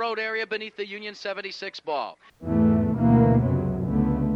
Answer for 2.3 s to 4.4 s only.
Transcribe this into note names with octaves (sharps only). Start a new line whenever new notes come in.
E2 G#2 E3 A3
D2 B2 E3 A#3 B3
C#2 F#2 C3 F#3
C#2 D3 A3 B3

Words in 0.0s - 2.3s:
road area beneath the Union 76 ball.